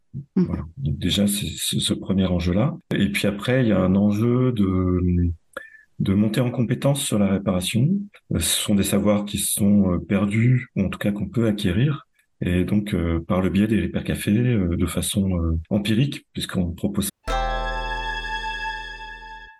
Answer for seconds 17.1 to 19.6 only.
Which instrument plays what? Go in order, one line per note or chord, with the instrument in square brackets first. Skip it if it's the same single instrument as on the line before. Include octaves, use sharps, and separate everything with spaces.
[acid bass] E1 [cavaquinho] G4 C5 E5 [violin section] A5 G#6